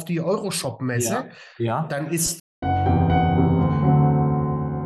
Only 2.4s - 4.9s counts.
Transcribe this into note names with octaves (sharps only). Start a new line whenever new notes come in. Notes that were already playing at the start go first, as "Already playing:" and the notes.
F#1 F#5
E2 C3 G5
G5
F#1 F#5
E2 C3
D2
D3 F#3 C4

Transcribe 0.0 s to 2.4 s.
die Euroshop-Messe, Ja. Ja. dann ist